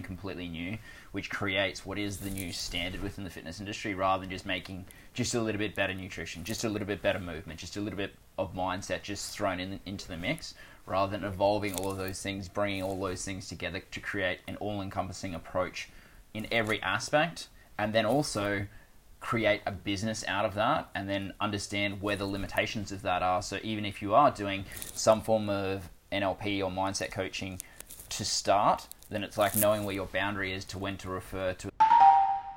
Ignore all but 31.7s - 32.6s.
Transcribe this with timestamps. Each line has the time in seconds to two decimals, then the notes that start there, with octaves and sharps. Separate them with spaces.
31.80 A5
31.90 A#5
32.00 G5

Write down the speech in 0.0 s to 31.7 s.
completely new, which creates what is the new standard within the fitness industry rather than just making just a little bit better nutrition, just a little bit better movement, just a little bit of mindset just thrown in, into the mix rather than evolving all of those things, bringing all those things together to create an all encompassing approach in every aspect and then also create a business out of that and then understand where the limitations of that are. So even if you are doing some form of NLP or mindset coaching to start, then it's like knowing where your boundary is to when to refer to